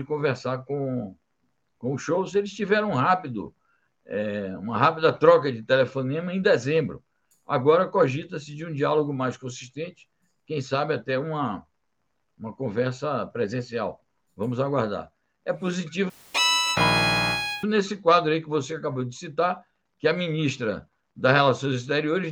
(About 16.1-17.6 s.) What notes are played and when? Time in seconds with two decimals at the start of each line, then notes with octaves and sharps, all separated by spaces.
16.34 B5 E6
16.77 A#1 D#3 G#5 B5